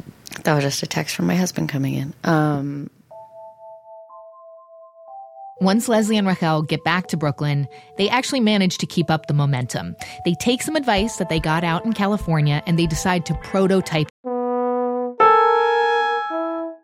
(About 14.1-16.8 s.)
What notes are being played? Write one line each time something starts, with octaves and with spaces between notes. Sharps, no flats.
B3
A4 A#4 G#5
E4